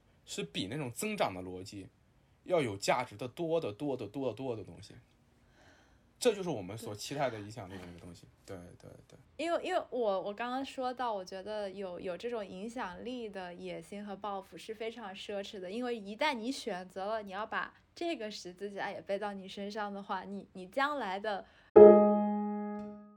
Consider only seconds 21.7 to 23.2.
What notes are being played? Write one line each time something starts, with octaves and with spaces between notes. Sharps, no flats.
G#3 G#4 D#5